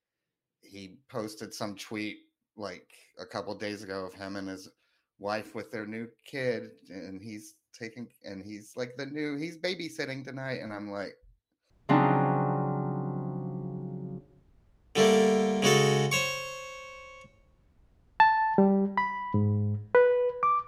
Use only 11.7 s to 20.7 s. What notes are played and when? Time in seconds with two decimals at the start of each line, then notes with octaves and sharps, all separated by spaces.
11.89 C#3 F3 F#3 C4 D4 D#4
14.96 D3 G3 A3 A#3
15.63 C#3 G#3 F#4 A4
16.12 C5 C#5 C#6
18.20 A5
18.58 G3
18.98 B5
19.34 G#2
19.95 B4
20.43 D6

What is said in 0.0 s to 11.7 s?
he posted some tweet like a couple days ago of him and his wife with their new kid, and he's taking and he's like the new he's babysitting tonight and i'm like